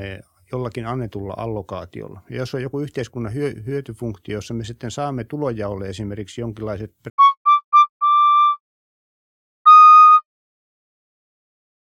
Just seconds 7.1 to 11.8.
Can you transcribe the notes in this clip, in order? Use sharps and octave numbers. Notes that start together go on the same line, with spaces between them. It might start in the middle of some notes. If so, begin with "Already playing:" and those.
C#6
D6
D6
D6
D#6